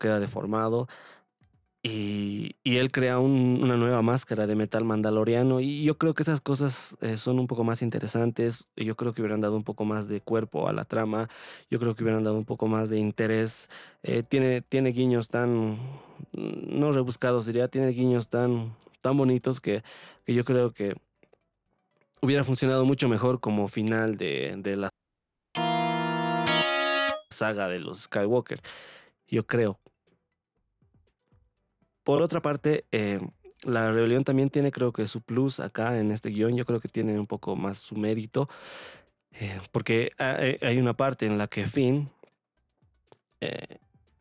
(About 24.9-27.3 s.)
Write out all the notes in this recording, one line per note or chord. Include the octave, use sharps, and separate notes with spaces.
E3 A#3 F4 F5
C#4 D#5